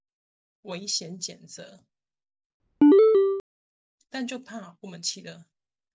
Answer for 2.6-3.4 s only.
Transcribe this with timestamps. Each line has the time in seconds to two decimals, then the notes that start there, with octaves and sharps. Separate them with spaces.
2.81 D4
2.92 G4
2.99 A4
3.15 G4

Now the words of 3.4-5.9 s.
但就怕我们起了